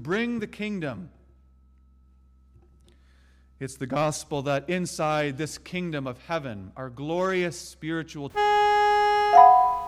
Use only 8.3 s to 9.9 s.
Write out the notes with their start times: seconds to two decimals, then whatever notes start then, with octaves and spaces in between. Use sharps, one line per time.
8.36 G#4
9.33 F5 F#5 B5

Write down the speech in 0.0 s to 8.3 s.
bring the kingdom. It's the gospel that inside this kingdom of heaven are glorious spiritual